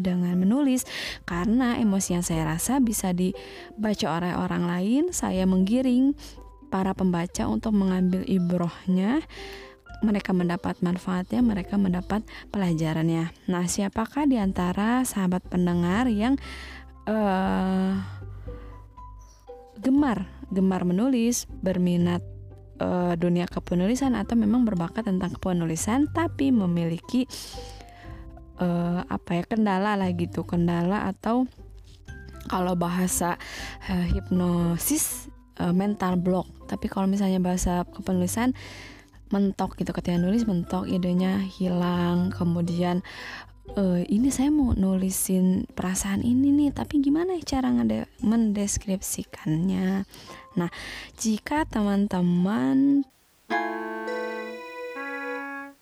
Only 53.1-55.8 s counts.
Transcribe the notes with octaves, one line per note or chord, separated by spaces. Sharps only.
A3 E4 F4 G#5
B4
C#4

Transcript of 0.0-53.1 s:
dengan menulis karena emosi yang saya rasa bisa dibaca oleh orang lain. Saya menggiring para pembaca untuk mengambil ibrohnya mereka mendapat manfaatnya, mereka mendapat pelajarannya. Nah, siapakah di antara sahabat pendengar yang uh, gemar gemar menulis, berminat uh, dunia kepenulisan atau memang berbakat tentang kepenulisan tapi memiliki uh, apa ya kendala lah gitu, kendala atau kalau bahasa uh, hipnosis uh, mental block. Tapi kalau misalnya bahasa kepenulisan mentok gitu. Ketika nulis mentok idenya hilang. Kemudian uh, ini saya mau nulisin perasaan ini nih tapi gimana ya cara mendeskripsikannya nah jika teman-teman